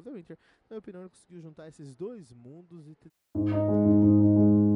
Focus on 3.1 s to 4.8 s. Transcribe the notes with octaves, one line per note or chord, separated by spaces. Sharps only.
G#2
D#4
G#3
G#2
G#2
D#4
G#3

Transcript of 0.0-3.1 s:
of the Winter. Na minha opinião, ele conseguiu juntar esses dois mundos e